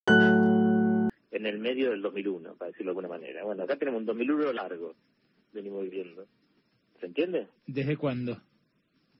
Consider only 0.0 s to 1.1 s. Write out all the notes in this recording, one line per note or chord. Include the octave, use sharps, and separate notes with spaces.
A2 F#3 A3 F#6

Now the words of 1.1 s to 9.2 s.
en el medio del 2001, para decirlo de alguna manera. Bueno, acá tenemos un 2001 largo, venimos viviendo. ¿Se entiende? ¿Desde cuándo?